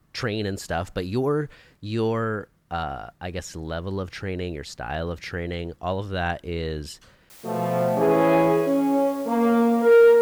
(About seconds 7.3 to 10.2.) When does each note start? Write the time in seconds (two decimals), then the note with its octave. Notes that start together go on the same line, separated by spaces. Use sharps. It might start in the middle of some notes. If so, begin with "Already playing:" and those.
7.45 B2 F3 A3
7.96 E3 C#4 G#4
8.67 C#4
9.27 A#3
9.82 A#4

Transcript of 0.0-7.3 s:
train and stuff. But your your uh, I guess level of training, your style of training, all of that is